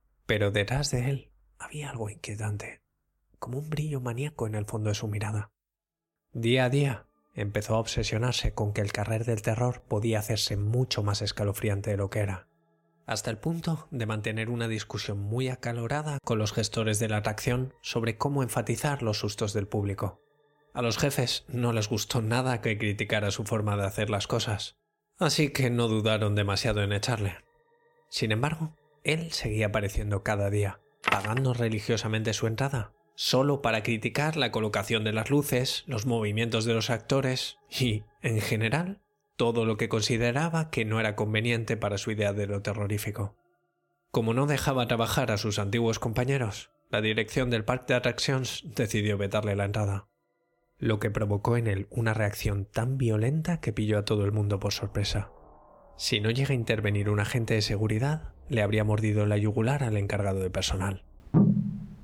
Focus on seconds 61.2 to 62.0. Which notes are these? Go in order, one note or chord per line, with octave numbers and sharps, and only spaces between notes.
B2 D#3 E3 G3 G#3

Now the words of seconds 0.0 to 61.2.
Pero detrás de él había algo inquietante, como un brillo maníaco en el fondo de su mirada. Día a día empezó a obsesionarse con que el carrer del terror podía hacerse mucho más escalofriante de lo que era, hasta el punto de mantener una discusión muy acalorada con los gestores de la atracción sobre cómo enfatizar los sustos del público. A los jefes no les gustó nada que criticara su forma de hacer las cosas, así que no dudaron demasiado en echarle. Sin embargo, él seguía apareciendo cada día, pagando religiosamente su entrada, solo para criticar la colocación de las luces, los movimientos de los actores y, en general, todo lo que consideraba que no era conveniente para su idea de lo terrorífico. Como no dejaba trabajar a sus antiguos compañeros, la dirección del parque de atracciones decidió vetarle la entrada lo que provocó en él una reacción tan violenta que pilló a todo el mundo por sorpresa. Si no llega a intervenir un agente de seguridad, le habría mordido la yugular al encargado de personal.